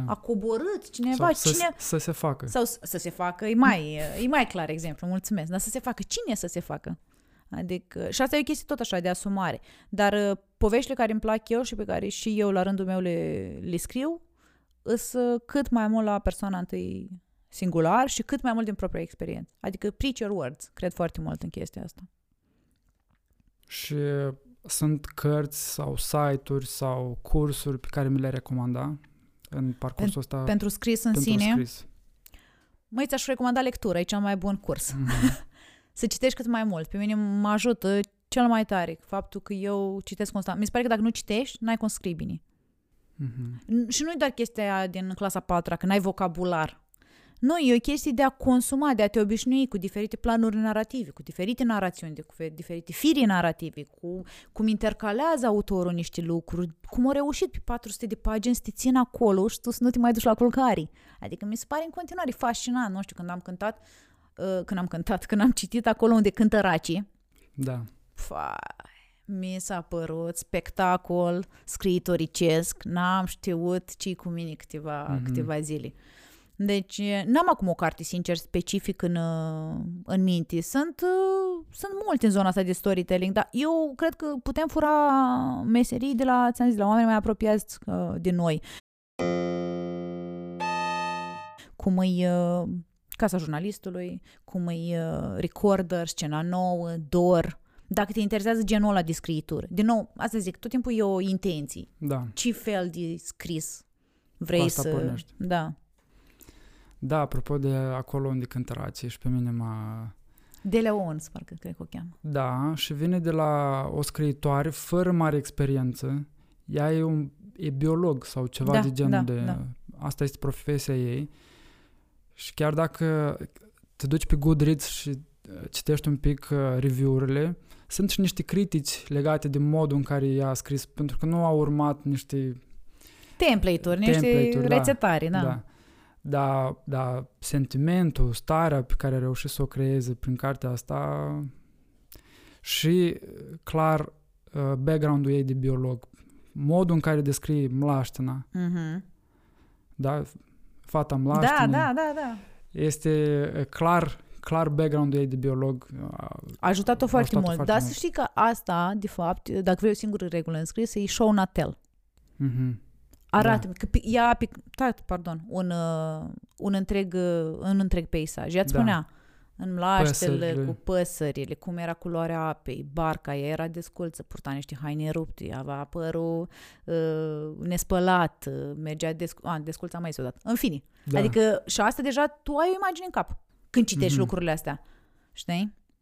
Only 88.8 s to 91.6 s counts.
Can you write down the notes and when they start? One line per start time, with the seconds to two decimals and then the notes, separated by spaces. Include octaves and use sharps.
89.19 F2
90.61 D#5 A5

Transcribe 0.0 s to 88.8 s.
A coborât cineva? Sau cine... să, să se facă. Sau s- să se facă, e mai, e mai clar exemplu, mulțumesc, dar să se facă, cine să se facă? Adică, și asta e o chestie tot așa de asumare. Dar uh, poveștile care îmi plac eu și pe care și eu la rândul meu le, le scriu, îs uh, cât mai mult la persoana întâi singular și cât mai mult din propria experiență. Adică preach your words, cred foarte mult în chestia asta. Și sunt cărți sau site-uri sau cursuri pe care mi le recomanda în parcursul ăsta Pentru scris în pentru sine, scris. măi, ți-aș recomanda lectura, e cel mai bun curs. Mhm. să citești cât mai mult. Pe mine mă ajută cel mai tare faptul că eu citesc constant. Mi se pare că dacă nu citești, n-ai cum să scrii bine. Mhm. N- Și nu e doar chestia aia din clasa 4 că n-ai vocabular. Nu, e o chestie de a consuma, de a te obișnui cu diferite planuri narrative, cu diferite narațiuni, de, cu fe- diferite firi narrative, cu cum intercalează autorul niște lucruri, cum a reușit pe 400 de pagini să te țină acolo și tu să nu te mai duci la culcare. Adică mi se pare în continuare fascinant, nu știu, când am cântat, uh, când am cântat, când am citit acolo unde cântă racii, Da. Fai, mi s-a părut spectacol scriitoricesc, n-am știut ce cu mine câteva, Mhm. mm-hmm. câteva zile. Deci, n-am acum o carte, sincer, specific în, uh, în minte. Sunt, uh, sunt multe în zona asta de storytelling, dar eu cred că putem fura meserii de la, ți-am zis, de la oameni mai apropiați uh, de noi,